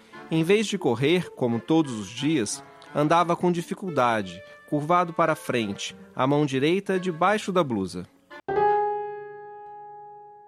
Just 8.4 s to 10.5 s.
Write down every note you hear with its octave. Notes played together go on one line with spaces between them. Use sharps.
G4
G#4